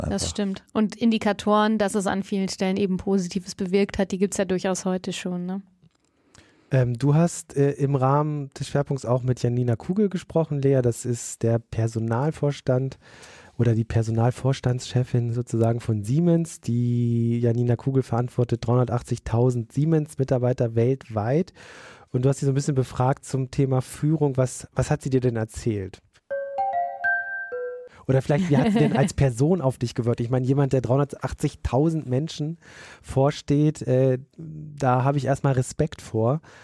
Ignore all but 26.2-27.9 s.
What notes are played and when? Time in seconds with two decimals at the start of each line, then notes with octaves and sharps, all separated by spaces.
26.31 C#5
26.58 G5
26.73 F5
27.04 G6
27.52 B4